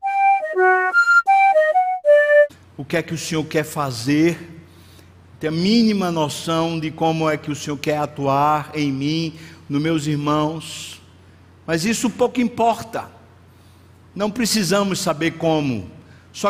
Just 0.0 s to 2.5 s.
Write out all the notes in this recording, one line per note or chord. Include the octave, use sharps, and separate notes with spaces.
G5
D#5
F#4
F6
G5
D#5
F#5
D5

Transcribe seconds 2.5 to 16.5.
o que é que o Senhor quer fazer, ter a mínima noção de como é que o Senhor quer atuar em mim, nos meus irmãos, mas isso pouco importa, não precisamos saber como, só